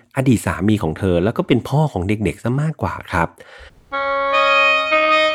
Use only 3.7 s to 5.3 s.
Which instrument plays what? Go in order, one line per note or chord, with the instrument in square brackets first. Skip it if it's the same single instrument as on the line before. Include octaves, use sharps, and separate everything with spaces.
[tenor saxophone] C#4
[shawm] D#5
[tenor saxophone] D#4
[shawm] D#5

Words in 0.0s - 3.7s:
อดีตสามีของเธอ แล้วก็เป็นพ่อของเด็กๆซะมากกว่าครับ